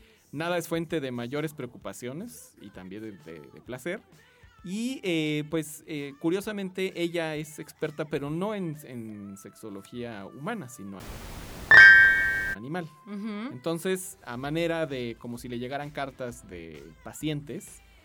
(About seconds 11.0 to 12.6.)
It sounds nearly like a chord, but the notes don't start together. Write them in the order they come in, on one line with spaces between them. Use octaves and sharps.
A6 A#6 G6 C#7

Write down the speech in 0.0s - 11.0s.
Nada es fuente de mayores preocupaciones y también de, de- de placer. Y eh, pues eh, curiosamente ella es experta pero no en, en sexología humana, sino